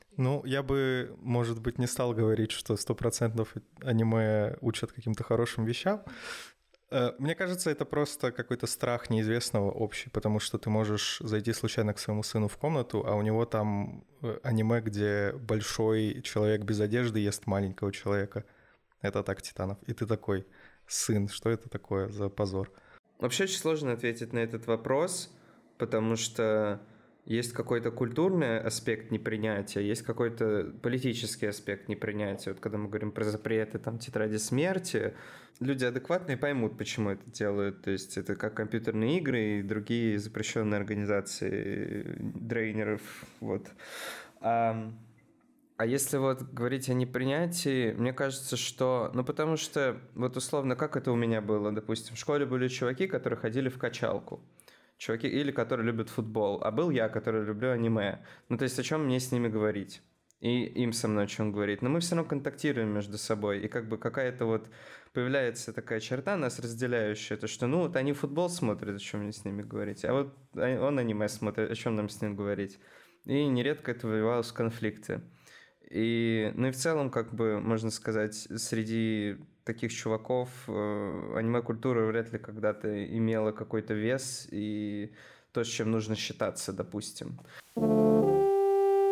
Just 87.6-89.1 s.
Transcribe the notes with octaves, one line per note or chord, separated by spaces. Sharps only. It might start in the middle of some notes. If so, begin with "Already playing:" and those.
D2 D3 F3 A3
G4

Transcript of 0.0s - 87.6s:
Ну, я бы, может быть, не стал говорить, что сто процентов аниме учат каким-то хорошим вещам, Э, мне кажется, это просто какой-то страх неизвестного общий, потому что ты можешь зайти случайно к своему сыну в комнату, а у него там э, аниме, где большой человек без одежды ест маленького человека. Это так Титанов. И ты такой, сын, что это такое за позор? Вообще очень сложно ответить на этот вопрос, потому что есть какой-то культурный аспект непринятия, есть какой-то политический аспект непринятия. Вот когда мы говорим про запреты, там, тетради смерти, люди адекватные поймут, почему это делают. То есть это как компьютерные игры и другие запрещенные организации дрейнеров. Вот. А, а если вот говорить о непринятии, мне кажется, что... Ну, потому что, вот условно, как это у меня было? Допустим, в школе были чуваки, которые ходили в качалку чуваки, или которые любят футбол, а был я, который люблю аниме. Ну, то есть, о чем мне с ними говорить? И им со мной о чем говорить. Но мы все равно контактируем между собой. И как бы какая-то вот появляется такая черта нас разделяющая, то что, ну, вот они футбол смотрят, о чем мне с ними говорить, а вот он аниме смотрит, о чем нам с ним говорить. И нередко это вывивалось в конфликты. И, ну и в целом, как бы, можно сказать, среди таких чуваков э, аниме-культура вряд ли когда-то имела какой-то вес и то, с чем нужно считаться, допустим.